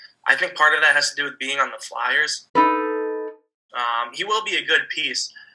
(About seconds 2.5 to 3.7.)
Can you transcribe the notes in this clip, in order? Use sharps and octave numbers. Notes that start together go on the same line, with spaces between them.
D#4 A4 B4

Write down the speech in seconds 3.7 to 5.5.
Um, he will be a good piece,